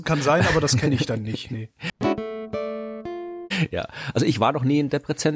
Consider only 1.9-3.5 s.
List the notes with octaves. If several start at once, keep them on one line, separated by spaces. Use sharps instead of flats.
G#3 B3 C#4 D4 E4 F#4
A3
A3 D5
F4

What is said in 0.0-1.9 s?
Das kann sein, aber das kenne ich dann nicht. Nee.